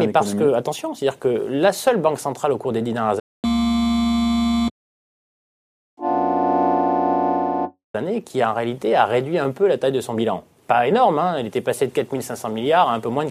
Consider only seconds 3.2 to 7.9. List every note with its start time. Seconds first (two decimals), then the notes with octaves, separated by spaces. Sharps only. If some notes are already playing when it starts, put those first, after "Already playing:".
3.44 C#2 A#3
6.00 F#2 B3 D4 F4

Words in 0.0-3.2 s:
mais parce que attention, c'est-à-dire que la seule banque centrale au cours des dix dernières